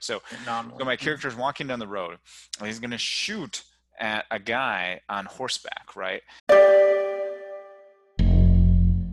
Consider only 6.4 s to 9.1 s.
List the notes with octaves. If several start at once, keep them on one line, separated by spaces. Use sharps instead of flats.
G4 D5
F1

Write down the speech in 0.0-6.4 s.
So, so my character is walking down the road. and he's going to shoot at a guy on horseback, right?